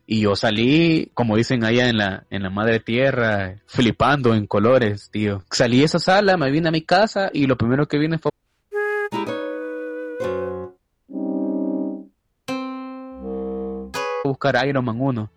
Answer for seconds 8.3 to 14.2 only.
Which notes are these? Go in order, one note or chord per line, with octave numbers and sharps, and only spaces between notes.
G#4
G#3 E4 G4 A#5
D#4 B4 C#5
F#2 F#4 C5
G3 C4 C#4 D#4
C4
C2
G#4 B4 C#5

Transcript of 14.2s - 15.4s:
a buscar Iron Man 1.